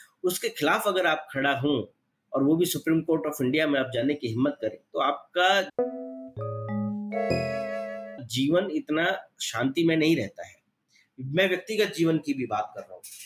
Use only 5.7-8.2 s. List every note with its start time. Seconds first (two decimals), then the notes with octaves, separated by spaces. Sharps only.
5.79 B3 C4 E5
6.37 A2 G#4 C#5 D5 D#6
6.69 G#3
7.12 A4 A#4 C#5 E5 F5 C#7
7.30 F2 C3 D#7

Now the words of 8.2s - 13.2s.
जीवन इतना शांति में नहीं रहता है। मैं व्यक्तिगत जीवन की भी बात कर रहा हूँ,